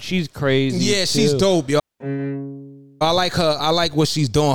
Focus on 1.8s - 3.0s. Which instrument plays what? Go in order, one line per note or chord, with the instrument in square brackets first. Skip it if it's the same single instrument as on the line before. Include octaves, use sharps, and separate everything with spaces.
[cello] C#3